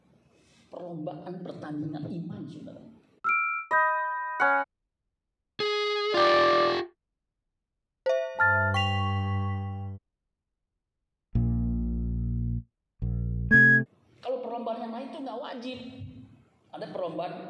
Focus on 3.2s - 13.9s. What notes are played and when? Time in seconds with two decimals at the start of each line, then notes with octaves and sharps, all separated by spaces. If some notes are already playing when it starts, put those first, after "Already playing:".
3.24 E6 F6 D7
3.71 D#5 B5 G6
4.40 C#4 F#5
5.60 G#4
6.14 F4 G4 D5
8.06 C5 E5
8.39 G2 A5 F6 A6
8.74 G5 C#6 B6 F7
11.35 A#1 A#2
13.02 A#1
13.51 C3 A3 G#6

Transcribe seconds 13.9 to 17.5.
Kalau perlombaan yang lain itu nggak wajib. Ada perlombaan